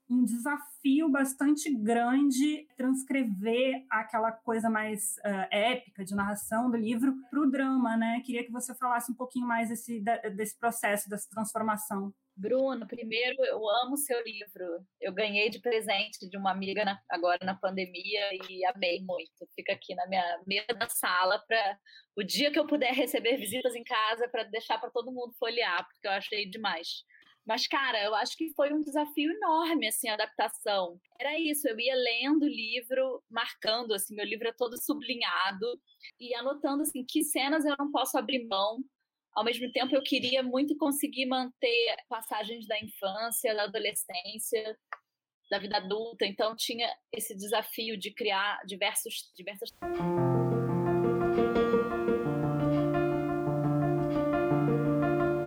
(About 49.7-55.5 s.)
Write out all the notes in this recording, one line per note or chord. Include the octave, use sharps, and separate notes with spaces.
F4
F3
C3
A#3
A#3
F3
F4
A#3
F4
A#3
A#3
A#3
F4
A#3
D3
D3
D4
F4
F4
D4
F4
D3
D3
F4
D4
D4
F4
D3
A#3
D4
F4
F4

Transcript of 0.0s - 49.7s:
um desafio bastante grande transcrever aquela coisa mais uh, épica de narração do livro para o drama, né? Queria que você falasse um pouquinho mais desse, desse processo, dessa transformação. Bruno, primeiro, eu amo seu livro. Eu ganhei de presente de uma amiga na, agora na pandemia e amei muito. Fica aqui na minha mesa da sala para o dia que eu puder receber visitas em casa para deixar para todo mundo folhear, porque eu achei demais. Mas, cara, eu acho que foi um desafio enorme, assim, a adaptação. Era isso, eu ia lendo o livro, marcando, assim, meu livro é todo sublinhado, e anotando, assim, que cenas eu não posso abrir mão, ao mesmo tempo, eu queria muito conseguir manter passagens da infância, da adolescência, da vida adulta. Então, tinha esse desafio de criar diversos, diversas